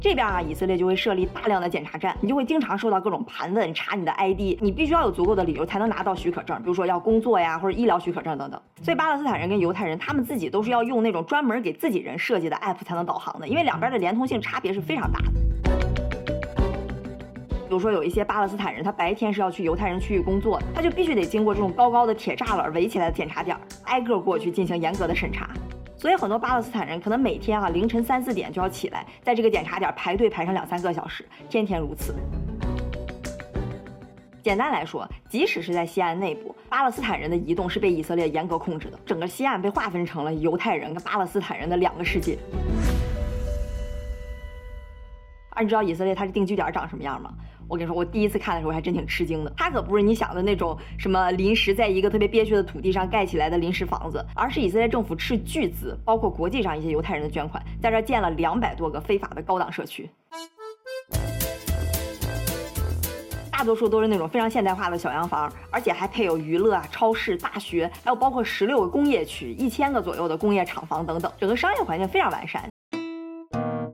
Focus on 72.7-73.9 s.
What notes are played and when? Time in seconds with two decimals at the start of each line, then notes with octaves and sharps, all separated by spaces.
72.93 E4
73.53 D#2 A#2 D#3 B3